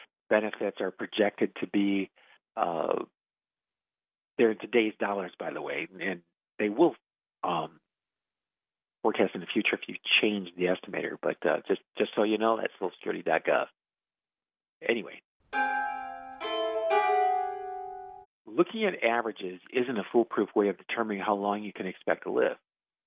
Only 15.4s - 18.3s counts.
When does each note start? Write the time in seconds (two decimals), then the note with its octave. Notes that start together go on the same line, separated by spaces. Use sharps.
15.53 C4 F5 G5 G#5
16.41 E4 F4 A4
16.90 G4 G#4 F#5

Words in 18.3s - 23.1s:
looking at averages isn't a foolproof way of determining how long you can expect to live.